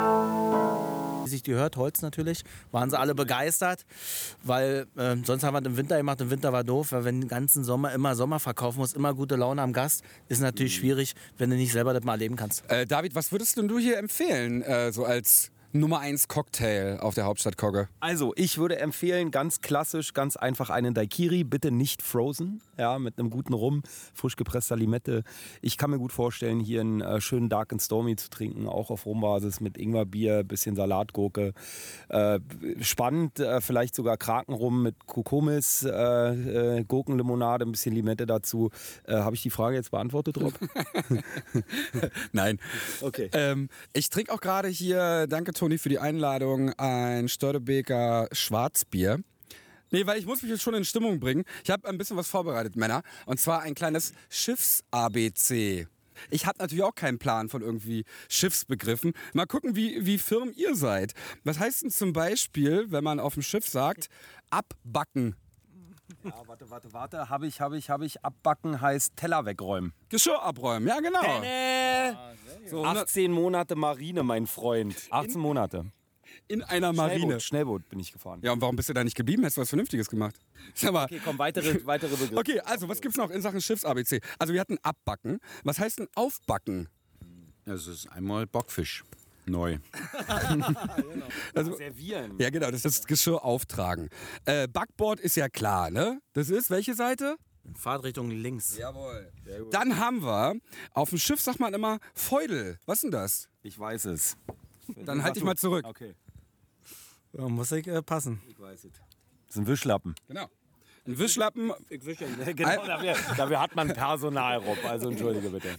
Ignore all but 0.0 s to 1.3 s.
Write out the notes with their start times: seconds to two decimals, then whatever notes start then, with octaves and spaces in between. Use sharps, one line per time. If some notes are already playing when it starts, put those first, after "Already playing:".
Already playing: A2 E3 A3 A5
0.52 C#3 G#3 C#4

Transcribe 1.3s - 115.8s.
sich die hört, Holz natürlich. Waren sie alle begeistert, weil äh, sonst haben wir das im Winter gemacht. Im Winter war doof, weil wenn den ganzen Sommer immer Sommer verkaufen musst, immer gute Laune am Gast, ist natürlich schwierig, wenn du nicht selber das mal erleben kannst. Äh, David, was würdest denn du hier empfehlen, äh, so als Nummer 1 Cocktail auf der Hauptstadt Kogge? Also, ich würde empfehlen, ganz klassisch, ganz einfach einen Daiquiri, bitte nicht frozen, ja, mit einem guten Rum, frisch gepresster Limette. Ich kann mir gut vorstellen, hier einen äh, schönen Dark and Stormy zu trinken, auch auf Rumbasis mit Ingwerbier, bisschen Salatgurke. Äh, spannend, äh, vielleicht sogar Krakenrum mit Kokomis, äh, äh, Gurkenlimonade, ein bisschen Limette dazu. Äh, Habe ich die Frage jetzt beantwortet, Rob? Nein. Okay. Ähm, ich trinke auch gerade hier, danke Toni für die Einladung, ein Störtebeker Schwarzbier. Nee, weil ich muss mich jetzt schon in Stimmung bringen. Ich habe ein bisschen was vorbereitet, Männer. Und zwar ein kleines Schiffs-ABC. Ich habe natürlich auch keinen Plan von irgendwie Schiffsbegriffen. Mal gucken, wie, wie firm ihr seid. Was heißt denn zum Beispiel, wenn man auf dem Schiff sagt, abbacken? Ja, warte, warte, warte. Habe ich, habe ich, habe ich. Abbacken heißt Teller wegräumen. Geschirr abräumen, ja genau. So, ne, 18 Monate Marine, mein Freund. 18 Monate. in einer Marine. Schnellboot, Schnellboot bin ich gefahren. Ja, und warum bist du da nicht geblieben? Hättest du was Vernünftiges gemacht? Sag mal. Okay, komm, weitere, weitere Begriffe. Okay, also was gibt's noch in Sachen Schiffs-ABC? Also wir hatten abbacken. Was heißt denn aufbacken? Das ist einmal Backfisch. Neu. Servieren. Ja, genau, das ist das Geschirr auftragen. Äh, Backboard ist ja klar, ne? Das ist welche Seite? Fahrtrichtung links. Jawohl. Dann haben wir, auf dem Schiff sagt man immer Feudel. Was ist denn das? Ich weiß es. Dann halte ich mal zurück. Okay, Da muss ich äh, passen. ich weiß es. Das ist ein Wischlappen. Genau. Ein Wischlappen, genau, dafür, dafür hat man Personal, Rob. Also entschuldige bitte.